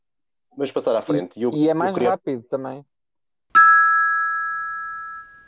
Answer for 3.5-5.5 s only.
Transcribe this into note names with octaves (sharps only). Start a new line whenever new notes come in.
E6 G#6